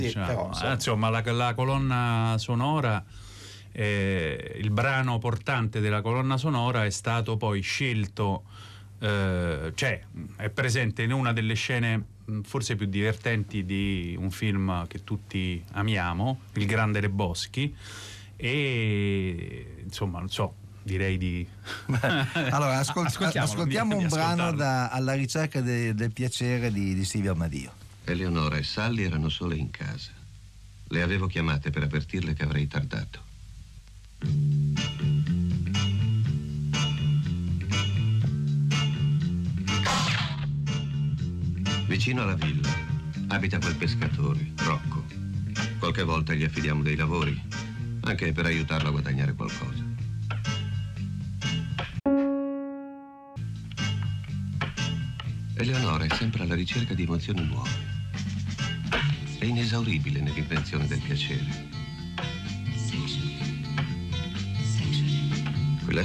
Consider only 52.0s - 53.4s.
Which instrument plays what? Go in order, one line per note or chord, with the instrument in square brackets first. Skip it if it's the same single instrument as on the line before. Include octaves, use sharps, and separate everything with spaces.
[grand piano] C#4